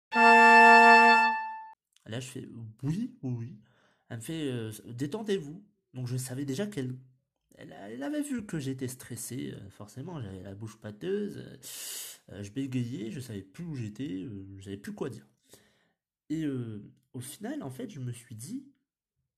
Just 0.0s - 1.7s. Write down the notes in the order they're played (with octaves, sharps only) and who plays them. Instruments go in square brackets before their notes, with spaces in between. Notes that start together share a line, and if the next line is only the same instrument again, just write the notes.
[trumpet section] A#3 [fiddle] A5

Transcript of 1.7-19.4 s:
Là je fais, oui, oui, oui. Elle me fait, détendez-vous. Donc je savais déjà qu'elle elle, avait vu que j'étais stressé, euh, forcément, j'avais la bouche pâteuse, euh, je bégayais, je savais plus où j'étais, euh, je savais plus quoi dire. Et au final, en fait, je me suis dit,